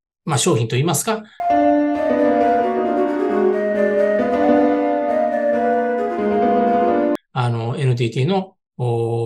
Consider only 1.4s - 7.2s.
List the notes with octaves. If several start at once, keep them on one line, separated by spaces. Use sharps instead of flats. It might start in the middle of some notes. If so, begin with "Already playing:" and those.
Already playing: F5
D4
D4 D#5
B3
D5
A#3
A#3 B4
F#4
D#4
D4 F4
F#4
F#4
G#4
G#3 F#4
D#5
G#3 D5
D#5
B3 F5
D4 F5
F#5
B3 F5
A#3 D#5
D5
A#3 B4
G#4
F4
G#3 D#4
A#3 D#4
B3 F4
A#3
F4
B3
D4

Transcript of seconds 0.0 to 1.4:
まあ、商品といいますか、